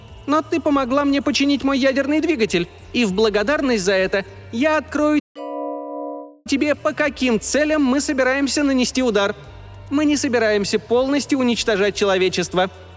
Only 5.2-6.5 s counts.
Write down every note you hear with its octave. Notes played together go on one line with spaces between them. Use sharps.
D4 B4 C#5 D#5 F5 B5